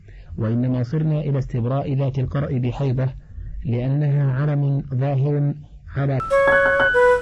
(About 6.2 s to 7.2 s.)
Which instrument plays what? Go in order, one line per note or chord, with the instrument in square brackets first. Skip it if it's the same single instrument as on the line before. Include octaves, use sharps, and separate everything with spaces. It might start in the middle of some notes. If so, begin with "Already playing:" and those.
Already playing: [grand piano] E6
[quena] C#5
[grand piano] G#6
F#6
F#6
F#6
[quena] B4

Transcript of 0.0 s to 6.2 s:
وإنما صرنا إلى استبراء ذات القرء بحيضة لأنها علم ظاهر على